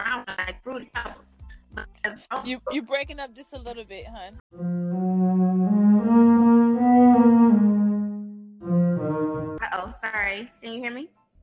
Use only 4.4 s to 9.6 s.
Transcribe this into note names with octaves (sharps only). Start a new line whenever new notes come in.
F3
F#3
G#3
A#3
A#3
B3
A#3
G#3
F3
D#3